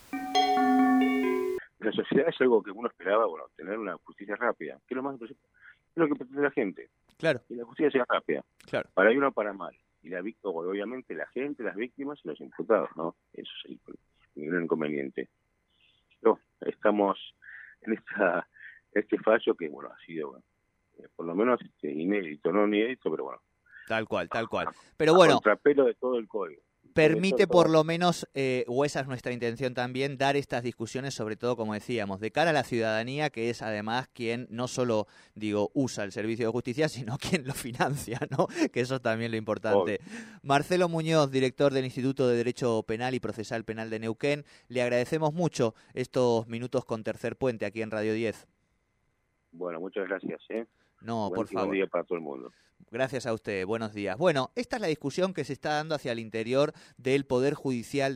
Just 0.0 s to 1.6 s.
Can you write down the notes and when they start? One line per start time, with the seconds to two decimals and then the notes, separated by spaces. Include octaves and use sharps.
0.13 C#4
0.35 G#4 F#5
0.57 C4
0.79 C4
1.01 G#4
1.23 F#4